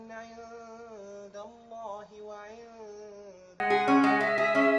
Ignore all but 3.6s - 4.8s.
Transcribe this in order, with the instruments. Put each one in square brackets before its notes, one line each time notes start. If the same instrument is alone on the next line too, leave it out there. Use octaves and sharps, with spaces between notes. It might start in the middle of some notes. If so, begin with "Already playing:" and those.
Already playing: [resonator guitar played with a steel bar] G#3 [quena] F#5
[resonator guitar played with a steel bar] G#4
C#4
G#3
[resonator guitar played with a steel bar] G#3 [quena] E5
[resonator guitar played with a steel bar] G#4
C#4